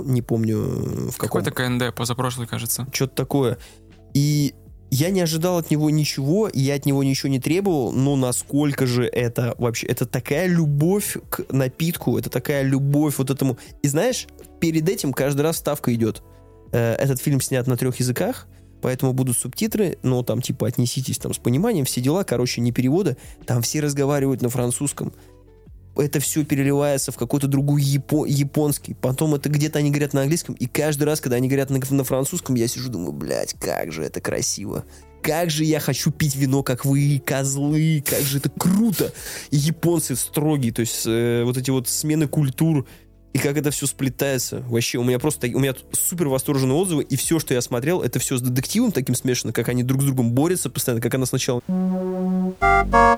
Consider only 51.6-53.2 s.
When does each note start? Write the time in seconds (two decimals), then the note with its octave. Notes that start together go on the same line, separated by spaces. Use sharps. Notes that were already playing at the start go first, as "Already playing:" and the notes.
51.69 F#3
52.62 G1 G4 F5
52.93 A#3 C#5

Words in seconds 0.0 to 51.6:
Не помню, э, в каком Какой-то КНД, позапрошлый, кажется. что-то такое. И я не ожидал от него ничего, я от него ничего не требовал, но насколько же это вообще... Это такая любовь к напитку, это такая любовь вот этому... И знаешь, перед этим каждый раз ставка идет. Э, Этот фильм снят на трех языках, поэтому будут субтитры, но там типа отнеситесь там с пониманием, все дела, короче, не перевода. Там все разговаривают на французском это все переливается в какой-то другой япо- японский. Потом это где-то они говорят на английском. И каждый раз, когда они говорят на, на французском, я сижу, думаю, блядь, как же это красиво. Как же я хочу пить вино, как вы, козлы, как же это круто. И японцы строгие, то есть э, вот эти вот смены культур, и как это все сплетается. Вообще, у меня просто, у меня супер восторженные отзывы, и все, что я смотрел, это все с детективом таким смешано, как они друг с другом борются постоянно, как она сначала